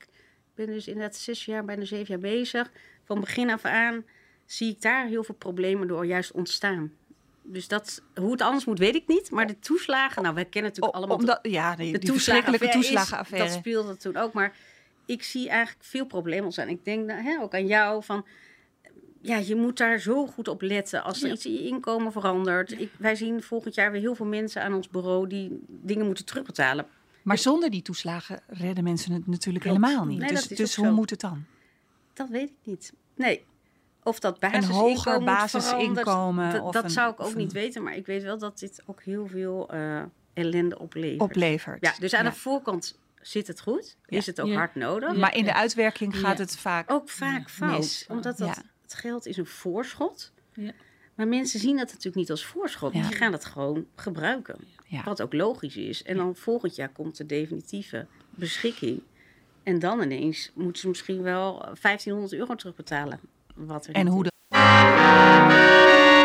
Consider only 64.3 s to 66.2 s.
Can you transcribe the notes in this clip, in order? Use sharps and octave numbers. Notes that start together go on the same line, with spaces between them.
G#2 C4 C#4 G4 B5
D#3 F#3 B3
D#4 F#4 C#5 D5
D4 C#5 A#5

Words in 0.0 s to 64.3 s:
Ik ben dus inderdaad zes jaar, bijna zeven jaar bezig. Van begin af aan zie ik daar heel veel problemen door juist ontstaan. Dus dat, hoe het anders moet, weet ik niet. Maar de toeslagen, nou, wij kennen natuurlijk allemaal omdat, ja, die, de die verschrikkelijke toeslagenaffaire. Is, dat speelde toen ook. Maar ik zie eigenlijk veel problemen ontstaan. Ik denk nou, hè, ook aan jou van... Ja, je moet daar zo goed op letten als er Ja. iets in je inkomen verandert. Ik, wij zien volgend jaar weer heel veel mensen aan ons bureau die dingen moeten terugbetalen. Maar zonder die toeslagen redden mensen het natuurlijk Klopt. helemaal niet. Nee, dus dus hoe moet het dan? Dat weet ik niet. Nee. Of dat Een basisinkomen hoger moet basisinkomen Dat, een- dat zou ik ook een- niet weten. Maar ik weet wel dat dit ook heel veel eh, ellende oplevert. Oplevert. Ja, dus aan Ja. de voorkant zit het goed. Ja. Is het ook Ja. hard nodig. Maar in de uitwerking gaat het vaak Ook vaak fout. mis. Omdat dat, Ja. het geld is een voorschot. Ja. Maar mensen zien dat natuurlijk niet als voorschot. Ja. Die gaan het gewoon gebruiken. Ja. Wat ook logisch is. En dan volgend jaar komt de definitieve beschikking. En dan ineens moeten ze misschien wel 1500 euro terugbetalen. Wat er En hoe is.